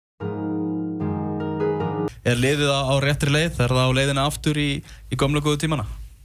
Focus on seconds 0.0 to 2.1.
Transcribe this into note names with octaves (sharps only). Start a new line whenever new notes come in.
G#2 F3 G#3 B3 A#4
F#2 D#3 G#3
A#4
G#4 B4
G#2 F3 B3 D4 A#4